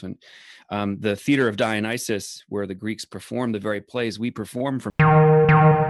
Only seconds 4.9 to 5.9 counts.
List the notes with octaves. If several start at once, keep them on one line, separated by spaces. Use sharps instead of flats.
D#3
D#3